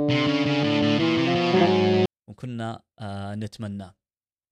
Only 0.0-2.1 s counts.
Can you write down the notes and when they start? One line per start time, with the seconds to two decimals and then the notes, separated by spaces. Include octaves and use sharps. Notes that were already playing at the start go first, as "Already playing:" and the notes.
Already playing: D3
0.10 C3
0.27 C#3
0.46 C#3
0.63 A2
0.82 A2
0.99 A#2 E3
1.17 C3
1.27 F3
1.35 B2
1.53 G#2 F#3
1.60 F3
1.67 F#3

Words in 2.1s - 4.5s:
وكنا آه، نتمناه.